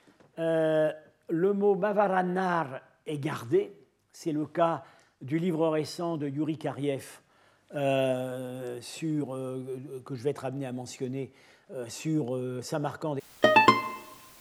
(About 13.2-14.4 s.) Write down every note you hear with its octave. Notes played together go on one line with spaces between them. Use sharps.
D#5
A5
C6